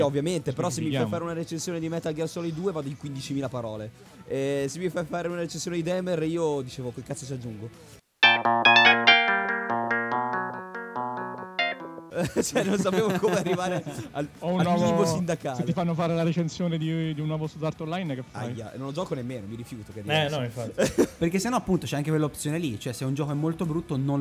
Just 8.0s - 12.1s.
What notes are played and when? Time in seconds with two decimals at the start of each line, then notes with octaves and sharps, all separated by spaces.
8.23 A#2 G5 A5
8.45 A#2
8.65 A#2 G#5
8.76 A5
8.85 A#3 F#5 G#5
9.07 A#3 F5 G5
9.28 G3
9.49 A#3
9.70 A#2
9.91 A#3
10.12 B2
10.33 F#3
10.54 F#3
10.75 A#3
10.96 B2
11.17 F#3
11.38 F#3
11.59 C4 D#5 F5
11.80 E3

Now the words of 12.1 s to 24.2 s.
cioè non sapevo come arrivare al, al nuovo- minimo Se sindacale. ti fanno fare la recensione di, di un nuovo Sword Art Online, che fai? Aia, non lo gioco nemmeno, mi rifiuto che Eh no, infatti. Perché sennò appunto c'è anche quell'opzione lì, cioè se un gioco è molto brutto non